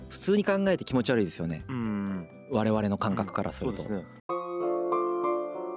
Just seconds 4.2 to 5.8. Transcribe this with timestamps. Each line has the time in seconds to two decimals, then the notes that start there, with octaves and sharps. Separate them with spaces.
4.29 F3 C#6 D#6
4.60 A3 D4 F4
4.92 A3 C6 D6
5.23 D4 F4 C6 D6
5.55 F#3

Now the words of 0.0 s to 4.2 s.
普通に考えて気持ち悪いですよね。うん。我々の感覚からすると、そうですね。